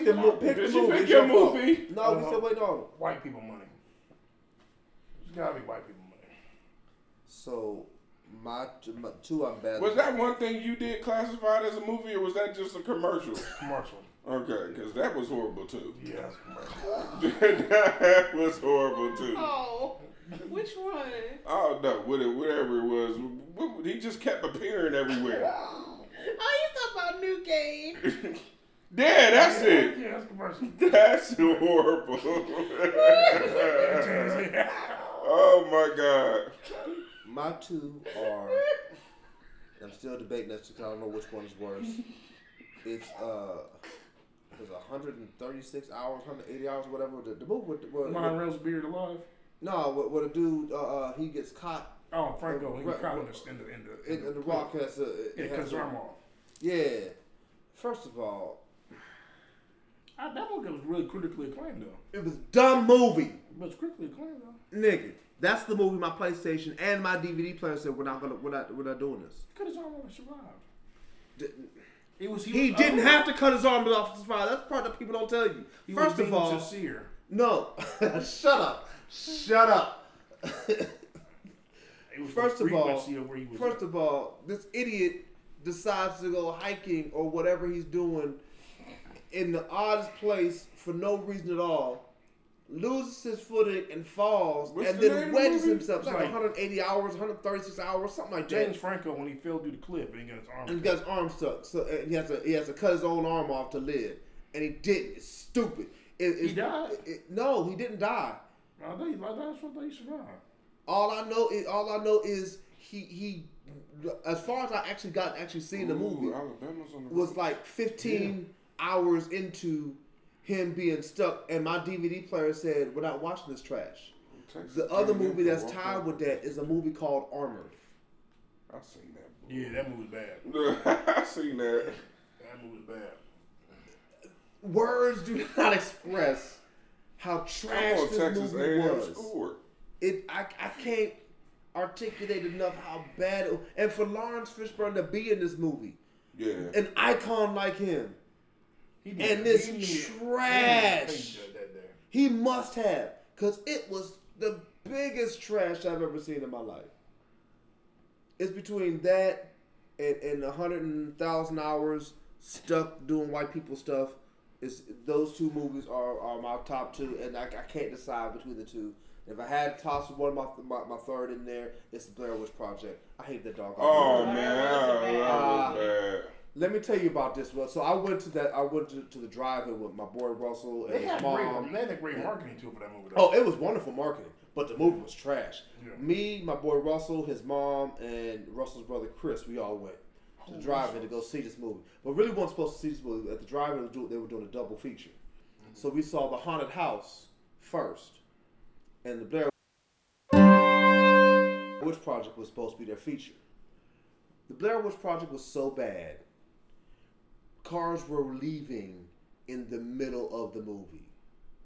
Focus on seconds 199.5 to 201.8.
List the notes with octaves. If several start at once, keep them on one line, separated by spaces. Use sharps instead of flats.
G3 D4 C5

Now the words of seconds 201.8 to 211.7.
Witch Project was supposed to be their feature. The Blair Witch Project was so bad. Cars were leaving in the middle of the movie,